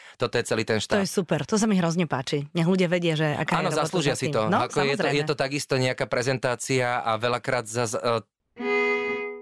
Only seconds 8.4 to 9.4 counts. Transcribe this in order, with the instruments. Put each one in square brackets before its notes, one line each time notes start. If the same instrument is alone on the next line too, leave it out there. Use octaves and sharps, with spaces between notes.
[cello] B3 G#4